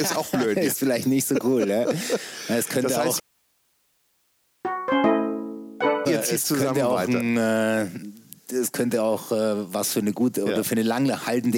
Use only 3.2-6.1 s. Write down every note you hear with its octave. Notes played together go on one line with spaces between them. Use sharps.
F#4
C#4 C5
A3 E4 D#5
D4 A4 B4 F#5